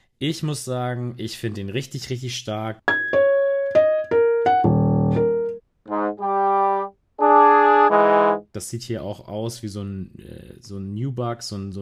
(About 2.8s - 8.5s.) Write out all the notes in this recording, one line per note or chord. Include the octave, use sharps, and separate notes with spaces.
G#6
C#5
D#5
A#4
F#5
D#1
A#4
G#2
G3 G4
D4 G#4
G#2 E3 G#3